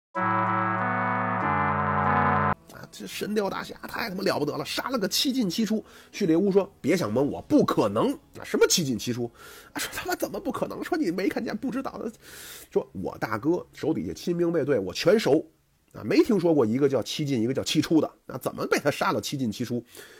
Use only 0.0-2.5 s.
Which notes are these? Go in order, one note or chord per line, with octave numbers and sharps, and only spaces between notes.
A2 F#3 E4
E4
B3
F#2 D3 G#3 D4
B3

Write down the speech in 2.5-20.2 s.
啊？这神雕大侠太他妈了不得了，杀了个七进七出。叙列乌说：“别想蒙我，不可能啊！什么七进七出？啊？说他妈怎么不可能？说你没看见，不知道的。说我大哥手底下亲兵卫队，我全熟。”啊，没听说过一个叫七进，一个叫七出的。那怎么被他杀了七进七出？